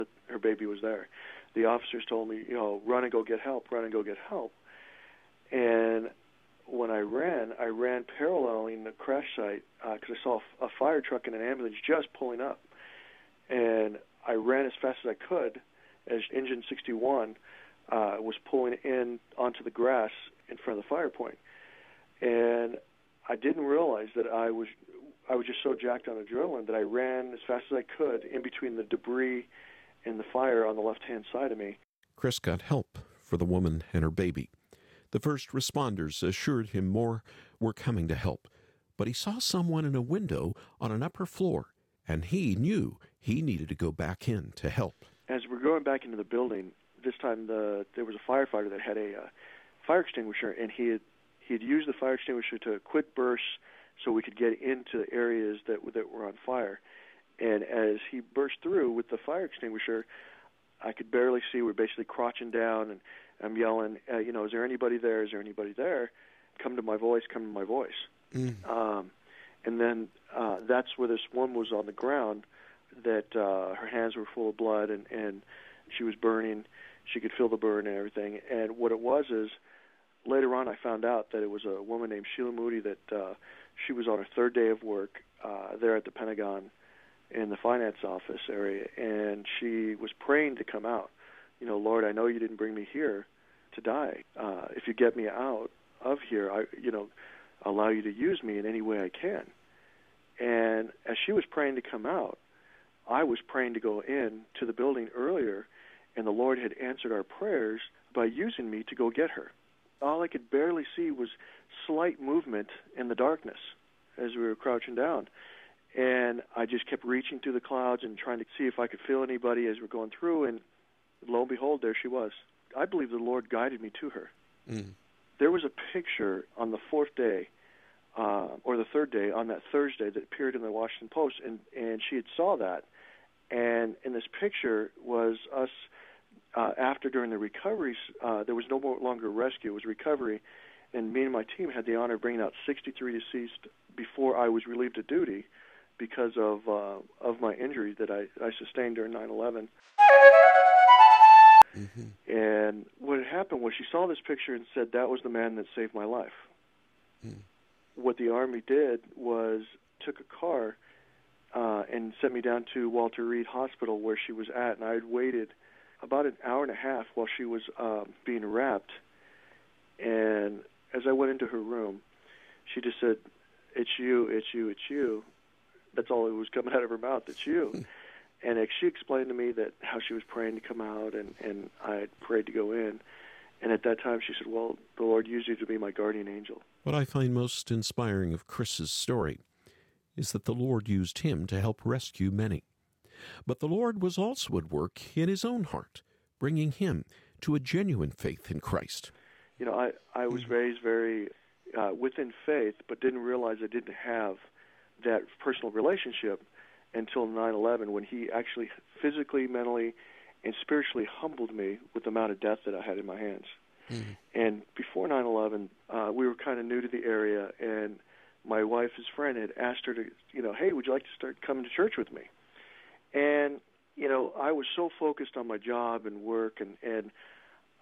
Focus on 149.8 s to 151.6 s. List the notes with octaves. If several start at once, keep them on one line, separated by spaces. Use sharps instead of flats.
G#5
C#5
C#5
E5
F#5
F#5
F#5
F#5
B5
A5
A5
A5